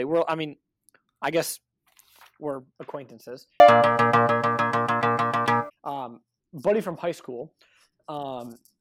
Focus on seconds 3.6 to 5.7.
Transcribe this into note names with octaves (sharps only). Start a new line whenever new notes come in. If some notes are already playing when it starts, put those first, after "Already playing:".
Already playing: D5 F5
A#2
A#2
A#2
A#2
A#2
A#2
A#2
A#2
A#2
A#2
A#2
A#2
A#2